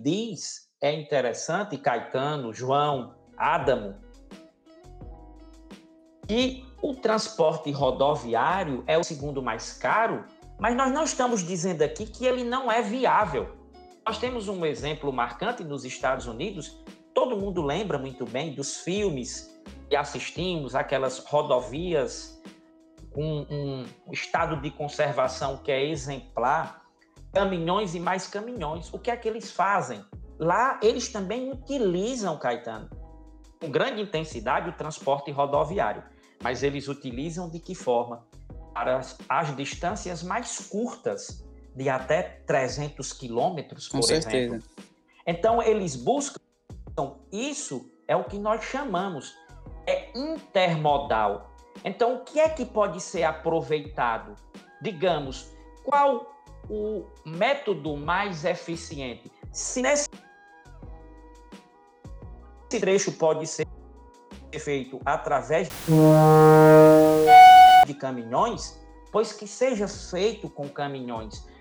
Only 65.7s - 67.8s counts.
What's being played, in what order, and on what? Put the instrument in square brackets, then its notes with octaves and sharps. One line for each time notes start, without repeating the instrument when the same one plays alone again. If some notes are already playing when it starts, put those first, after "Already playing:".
[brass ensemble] D#3
[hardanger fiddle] F#5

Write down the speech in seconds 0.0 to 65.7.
diz, é interessante, Caetano, João, Adamo, que o transporte rodoviário é o segundo mais caro, mas nós não estamos dizendo aqui que ele não é viável. Nós temos um exemplo marcante nos Estados Unidos, todo mundo lembra muito bem dos filmes e assistimos, aquelas rodovias com um estado de conservação que é exemplar, caminhões e mais caminhões. O que é que eles fazem? Lá eles também utilizam, Caetano, com grande intensidade o transporte rodoviário, mas eles utilizam de que forma? Para as, as distâncias mais curtas, de até 300 quilômetros, por certeza. exemplo. Então, eles buscam isso, é o que nós chamamos, é intermodal. Então, o que é que pode ser aproveitado? Digamos, qual o método mais eficiente? Se nesse trecho pode ser feito através